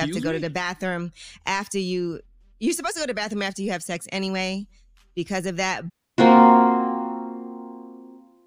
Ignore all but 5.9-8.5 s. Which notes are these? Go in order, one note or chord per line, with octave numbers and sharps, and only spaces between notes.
A#3 C4 F4 F#4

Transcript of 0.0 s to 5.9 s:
to Excuse go to the bathroom after you. You're supposed to go to the bathroom after you have sex anyway, because of that.